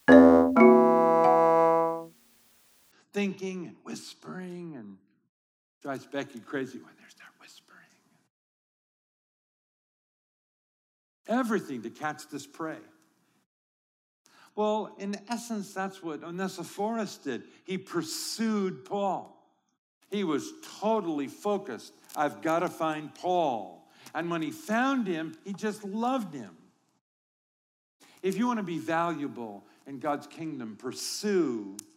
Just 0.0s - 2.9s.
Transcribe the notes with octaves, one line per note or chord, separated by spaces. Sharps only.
E2 C4 D5
E3 A#3 F#4
F#5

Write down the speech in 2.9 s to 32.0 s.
thinking and whispering and drives Becky crazy when they start whispering. Everything to catch this prey. Well, in essence, that's what Onesiphorus did. He pursued Paul. He was totally focused. I've got to find Paul. And when he found him, he just loved him. If you want to be valuable in God's kingdom, pursue